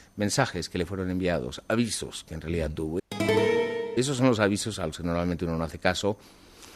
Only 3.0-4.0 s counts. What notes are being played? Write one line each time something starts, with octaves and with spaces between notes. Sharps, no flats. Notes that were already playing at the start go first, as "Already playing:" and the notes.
G#4
E4
A4
A#4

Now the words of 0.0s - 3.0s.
mensajes que le fueron enviados, avisos que en realidad tuvo.